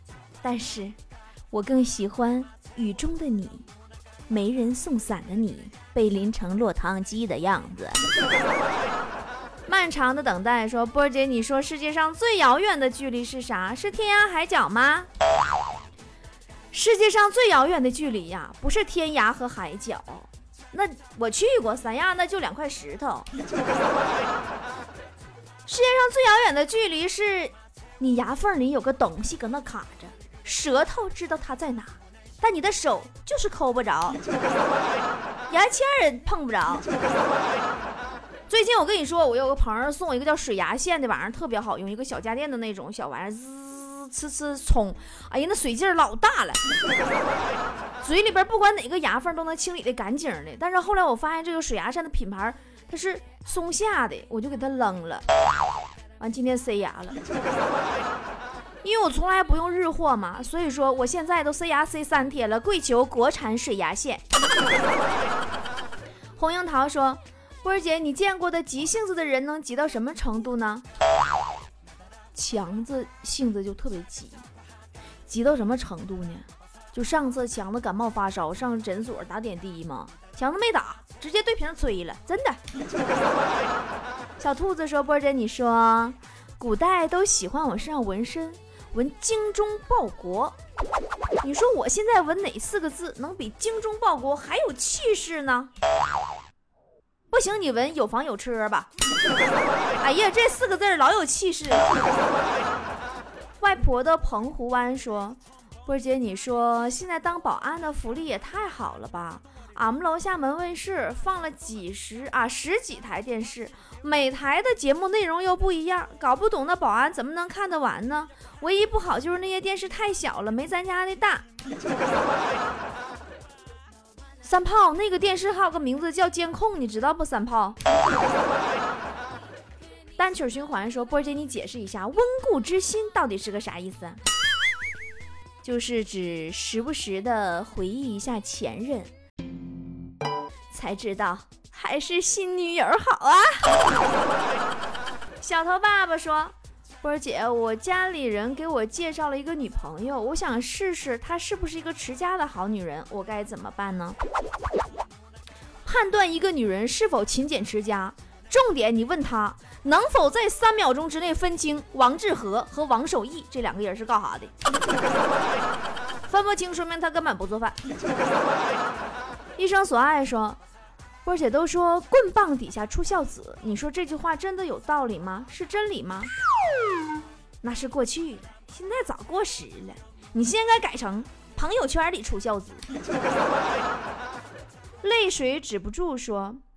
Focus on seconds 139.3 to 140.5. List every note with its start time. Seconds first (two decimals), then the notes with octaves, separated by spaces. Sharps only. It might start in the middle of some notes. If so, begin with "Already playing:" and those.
139.39 E1 F3 C4
140.21 D3 G5 B5